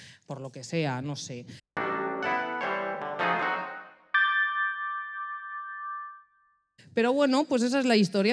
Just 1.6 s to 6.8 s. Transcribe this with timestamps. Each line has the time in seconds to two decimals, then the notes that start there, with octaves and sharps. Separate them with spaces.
1.77 A1 F#3 G3 D4 F#4
2.23 B3 E4 A4 F#5
2.61 E3 G3 C5 C#5
3.02 D3
3.19 F3 A3 D#4 F4 F#4 G#4
3.39 F#3 C4 D#4 F#4
4.14 D6 G6 A6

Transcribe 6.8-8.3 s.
Pero bueno, pues esa es la historia.